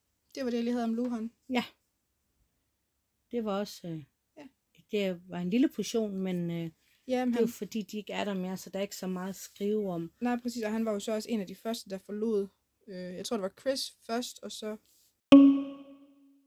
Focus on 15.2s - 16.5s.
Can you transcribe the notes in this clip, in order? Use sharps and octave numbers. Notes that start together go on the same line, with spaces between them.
C#4